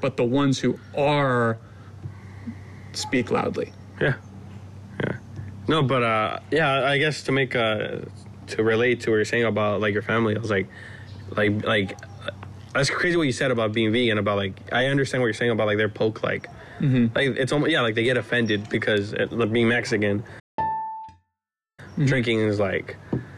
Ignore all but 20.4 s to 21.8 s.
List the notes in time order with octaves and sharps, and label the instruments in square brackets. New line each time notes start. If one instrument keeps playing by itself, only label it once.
[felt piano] A5